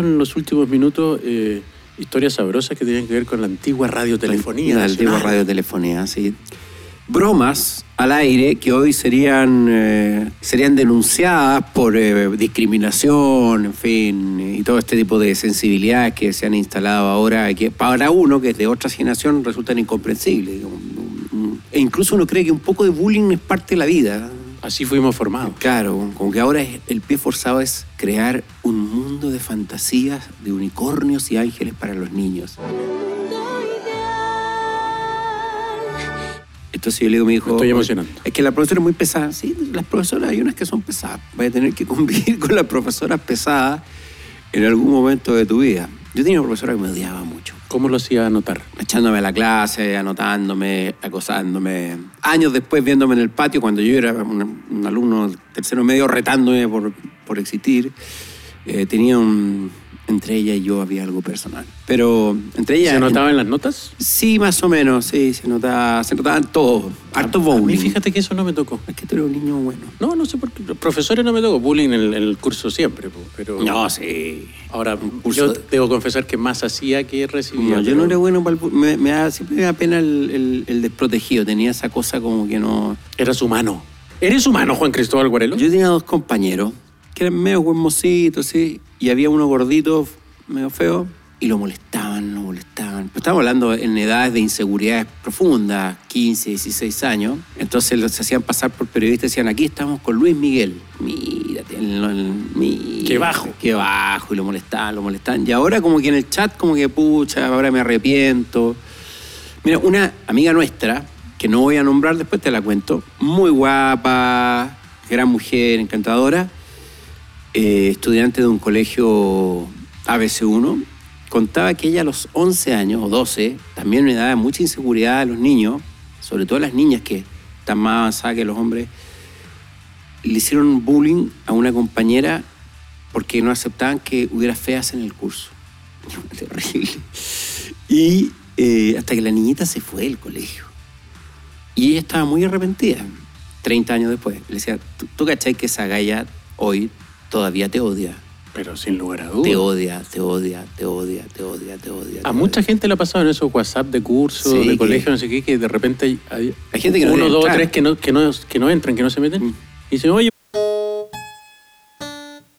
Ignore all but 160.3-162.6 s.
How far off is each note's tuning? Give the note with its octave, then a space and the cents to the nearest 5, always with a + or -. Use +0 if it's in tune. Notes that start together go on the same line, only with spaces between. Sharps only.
G#3 +15
G#5 +40
D4 -15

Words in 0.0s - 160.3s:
en los últimos minutos eh, historias sabrosas que tenían que ver con la antigua radiotelefonía. La antigua radiotelefonía, sí. Bromas al aire que hoy serían, eh, serían denunciadas por eh, discriminación, en fin, y todo este tipo de sensibilidades que se han instalado ahora, que para uno que es de otra generación resultan incomprensibles. E incluso uno cree que un poco de bullying es parte de la vida. Así fuimos formados. Claro, como que ahora el pie forzado es crear un mundo de fantasías, de unicornios y ángeles para los niños. Entonces yo le digo a mi hijo... Me estoy emocionando. Es que la profesora es muy pesada. Sí, las profesoras hay unas que son pesadas. Vas a tener que convivir con las profesoras pesadas en algún momento de tu vida. Yo tenía una profesora que me odiaba mucho. ¿Cómo lo hacía anotar? Echándome a la clase, anotándome, acosándome. Años después viéndome en el patio, cuando yo era un, un alumno tercero medio retándome por, por existir, eh, tenía un... Entre ella y yo había algo personal. Pero entre ella... ¿Se anotaba en las notas? Sí, más o menos, sí, se notaba, se notaban todo. Harto A mí fíjate que eso no me tocó. Es que tú eres un niño bueno. No, no sé por qué. Profesores no me tocó. Bullying en el, en el curso siempre. Pero No, sí. Ahora, curso yo de- debo confesar que más hacía que recibía. No, yo pero- no era bueno para el me, me da, siempre me da pena el, el- el desprotegido. Tenía esa cosa como que no. Eras humano. ¿Eres humano, Juan Cristóbal Guarelo? Yo tenía dos compañeros que eran medio buen mocitos, sí, y había uno gordito, medio feo, y lo molestaban, lo molestaban. Pero Estábamos hablando en edades de inseguridades profundas, 15, 16 años. Entonces los hacían pasar por periodistas y decían, aquí estamos con Luis Miguel. Mírate, mírate, Qué bajo. Qué bajo, y lo molestaban, lo molestaban. Y ahora como que en el chat como que, pucha, ahora me arrepiento. Mira, una amiga nuestra, que no voy a nombrar, después te la cuento, muy guapa, gran mujer, encantadora, eh, estudiante de un colegio ABC1, contaba que ella a los 11 años o 12 también le daba mucha inseguridad a los niños, sobre todo a las niñas que están más avanzadas que los hombres, le hicieron bullying a una compañera porque no aceptaban que hubiera feas en el curso. Terrible. Y eh, hasta que la niñita se fue del colegio. Y ella estaba muy arrepentida, 30 años después. Le decía, ¿tú, tú cachai que esa galla hoy todavía te odia? Pero sin lugar a Te dudas. odia, te odia, te odia, te odia, te odia. te A odia. mucha gente le ha pasado en esos WhatsApp de curso, Sí, de que- colegio, no sé qué, que de repente hay, hay Hay gente que no uno, dos, entrar. tres que no, que, no, que no entran, que no se meten. Mm. Y dicen, oye,